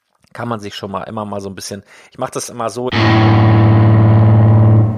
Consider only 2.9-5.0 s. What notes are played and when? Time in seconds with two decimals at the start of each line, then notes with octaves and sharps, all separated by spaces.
2.93 F#2 A2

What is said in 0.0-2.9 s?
kann man sich schon mal immer mal so ein bisschen, ich mache das immer so,